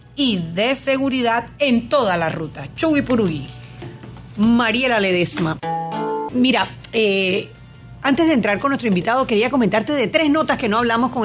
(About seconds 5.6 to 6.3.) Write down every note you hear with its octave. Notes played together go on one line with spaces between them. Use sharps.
E3
A3 D4 F4